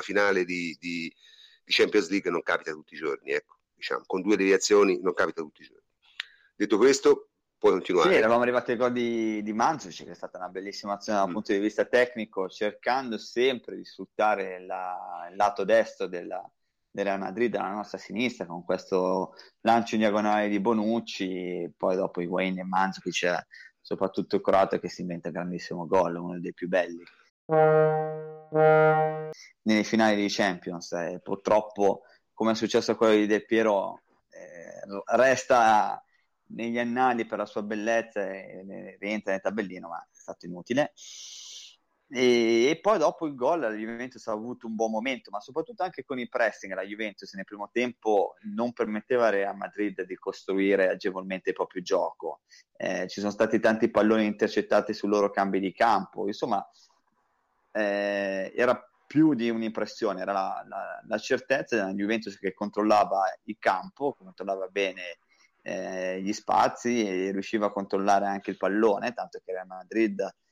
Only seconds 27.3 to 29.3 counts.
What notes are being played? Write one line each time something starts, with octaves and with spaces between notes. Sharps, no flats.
D#3
D#3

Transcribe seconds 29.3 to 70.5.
nelle finali di Champions. E purtroppo, come è successo a quello di Del Piero, eh, resta negli annali per la sua bellezza e rientra nel tabellino, ma è stato inutile. E, e, poi dopo il gol la Juventus ha avuto un buon momento, ma soprattutto anche con il pressing la Juventus nel primo tempo non permetteva a Real Madrid di costruire agevolmente il proprio gioco. Eh, ci sono stati tanti palloni intercettati sul loro cambio di campo, insomma eh, era più di un'impressione, era la, la, la certezza della Juventus che controllava il campo, controllava bene eh, gli spazi e riusciva a controllare anche il pallone, tanto che Real Madrid